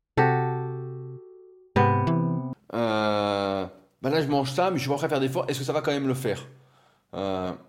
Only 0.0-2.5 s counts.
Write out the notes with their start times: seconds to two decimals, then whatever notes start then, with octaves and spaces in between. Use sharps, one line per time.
0.17 C3 F#4 G4 A4
1.76 G#2 C3 B3
2.07 E3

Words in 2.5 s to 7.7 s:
euh, bah là je mange ça, mais je suis pas prêt à faire d'efforts, est-ce que ça va quand même le faire euh,